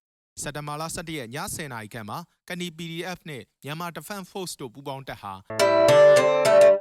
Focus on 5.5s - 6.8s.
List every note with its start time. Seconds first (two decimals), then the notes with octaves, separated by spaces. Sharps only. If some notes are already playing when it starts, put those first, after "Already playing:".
Already playing: A2
5.59 G3 E4
5.88 D3 D4
6.16 D3 C4
6.45 G3 A3
6.61 A3